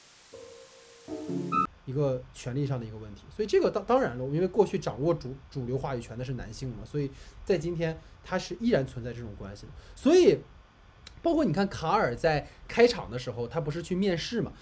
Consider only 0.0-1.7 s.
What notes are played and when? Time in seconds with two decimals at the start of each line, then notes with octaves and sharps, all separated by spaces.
0.33 A#4 C5
1.08 D#4 F#4 A4
1.28 C#3 E3 F3
1.52 F#2 D3 D#6 E6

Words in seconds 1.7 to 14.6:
一个权利上的一个问题。所以这个当当然了，因为过去掌握主主流话语权的是男性嘛，所以在今天它是依然存在这种关系的。所以，包括你看卡尔在开场的时候，他不是去面试嘛？